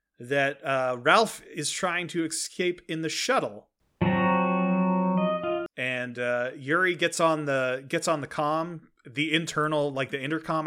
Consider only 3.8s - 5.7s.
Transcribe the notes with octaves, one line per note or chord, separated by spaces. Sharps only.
F3 F#3 C4 F#4 A#5
D#5
F4